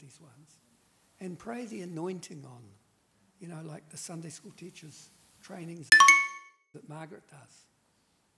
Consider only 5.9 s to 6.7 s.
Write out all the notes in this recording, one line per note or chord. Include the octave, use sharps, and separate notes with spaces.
A6
C#6
C#7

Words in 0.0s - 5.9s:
these ones. And pray the anointing on, you know, like the Sunday school teachers' trainings